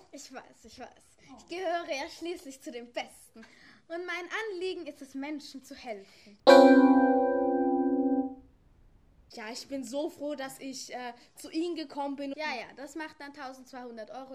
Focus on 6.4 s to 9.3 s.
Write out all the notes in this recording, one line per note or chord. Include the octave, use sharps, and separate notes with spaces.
C4 C#4 F4 B4 G5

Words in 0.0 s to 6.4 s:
Ich weiß, ich weiß. Ich gehöre ja schließlich zu den Besten. Und mein Anliegen ist es, Menschen zu helfen.